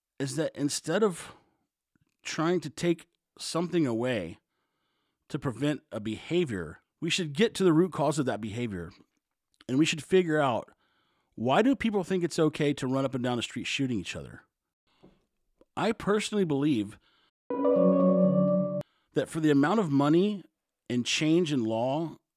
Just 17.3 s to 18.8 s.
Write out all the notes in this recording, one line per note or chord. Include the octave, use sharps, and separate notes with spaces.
C#4 B4
D5
F#3 C#5
C#5
F#3 D5
D3 D5